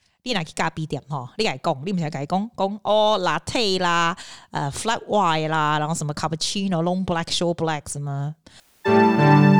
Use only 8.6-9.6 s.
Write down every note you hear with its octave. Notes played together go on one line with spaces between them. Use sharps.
A2 G3 A5
D3 G3 A5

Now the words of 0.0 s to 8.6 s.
你来去咖啡店哈，你来讲，你们才来讲讲哦，latte 啦，呃，flat white 啦，然后什么 cappuccino、long black、short black 什么